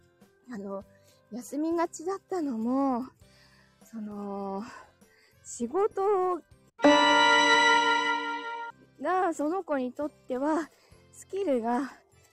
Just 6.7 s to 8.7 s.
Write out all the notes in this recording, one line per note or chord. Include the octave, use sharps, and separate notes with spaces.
D4 A#4 B5 B6